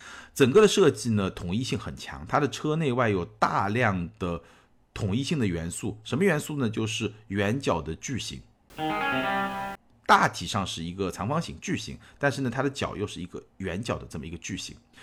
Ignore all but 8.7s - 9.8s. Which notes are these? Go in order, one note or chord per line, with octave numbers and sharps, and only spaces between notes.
D#3
G#3
C#4
C3
G3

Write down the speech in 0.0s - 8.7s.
整个的设计呢，统一性很强，它的车内外有大量的统一性的元素。什么元素呢？就是圆角的矩形，